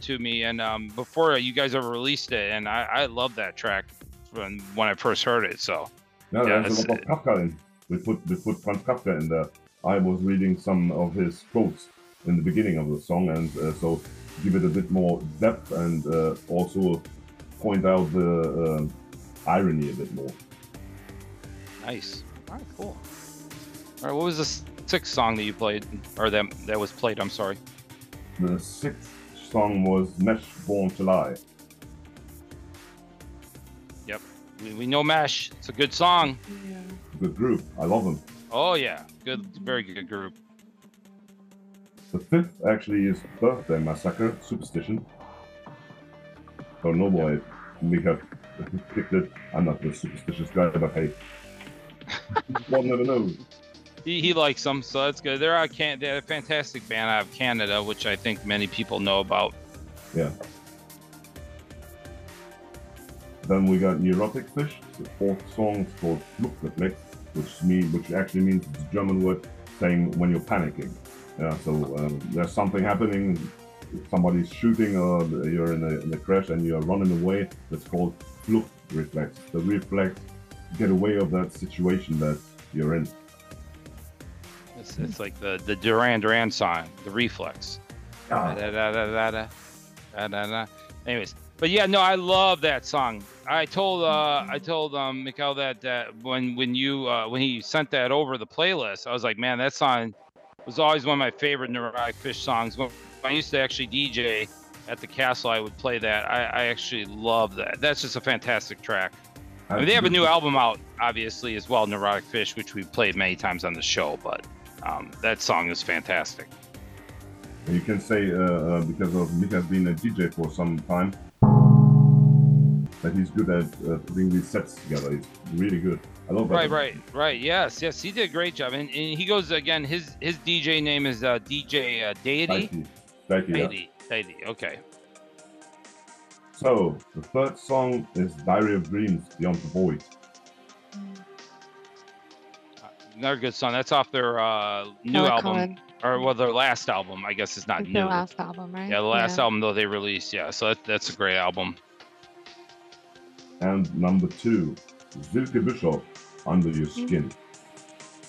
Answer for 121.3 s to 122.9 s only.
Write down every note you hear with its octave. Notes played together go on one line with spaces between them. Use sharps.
B2 D3 G#3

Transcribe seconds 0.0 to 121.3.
to me, and um, before you guys ever released it, and I, I love that track when when I first heard it. So No, Yeah, there's a lot of Kafka in. We put we put Franz Kafka in there. I was reading some of his quotes in the beginning of the song, and uh, so give it a bit more depth and uh, also point out the uh, irony a bit more. nice. All right, cool. All right, what was the sixth song that you played, or that that was played? I'm sorry. The sixth song was Mesh Born to Lie. We, we know Mesh. It's a good song. Good group. I love them. Oh yeah, good, very good group. The fifth actually is Birthday Massacre, Superstition. Oh no boy, Mika picked it. I'm not the superstitious guy, but hey. One never knows. He, he likes them, so that's good. They're out can they're a fantastic band out of Canada, which I think many people know about. Yeah. Then we got Neuroticfish. The fourth song is called Fluchtreflex, which mean which actually means it's a German word saying when you're panicking. Yeah, so um, there's something happening, somebody's shooting, or you're in a, in a crash and you're running away. That's called Fluchtreflex. The reflex get away of that situation that you're in. It's, it's like the the Duran Duran song, the Reflex. Ah. Da-da-da-da-da, da-da-da. Anyways, but yeah, no, I love that song. I told uh I told um that that when when you uh when he sent that over the playlist, I was like, man, that song was always one of my favorite Neuroticfish songs. When I used to actually DJ at the castle, I would play that. I, I actually love that. That's just a fantastic track. I mean, they have a new album out, obviously, as well, Neuroticfish, which we've played many times on the show, but um, that song is fantastic. You can say uh, uh, because of Mika being a DJ for some time